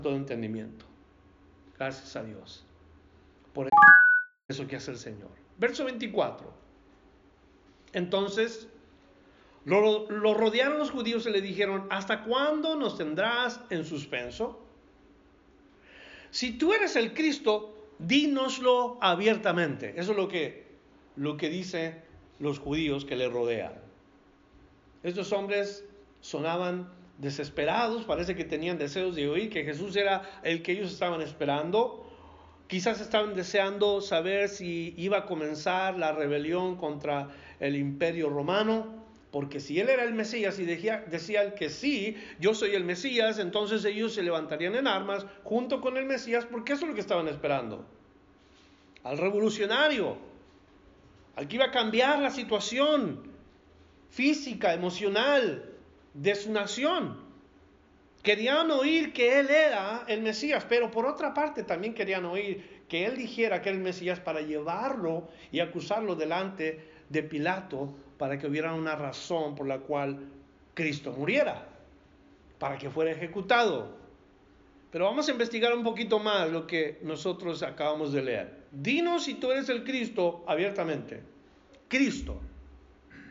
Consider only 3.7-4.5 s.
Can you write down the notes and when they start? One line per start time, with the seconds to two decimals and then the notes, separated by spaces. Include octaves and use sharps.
3.72 G#5
3.77 D6
3.82 G#6
3.87 F#6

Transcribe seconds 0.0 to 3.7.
todo entendimiento. Gracias a Dios. Por